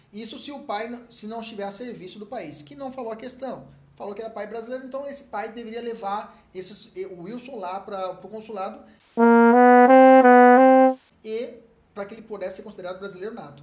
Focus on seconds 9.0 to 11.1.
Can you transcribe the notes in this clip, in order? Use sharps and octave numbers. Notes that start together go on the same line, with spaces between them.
A#3
B3
C4
B3
C4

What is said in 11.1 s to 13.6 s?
e para que ele pudesse ser considerado brasileiro nato.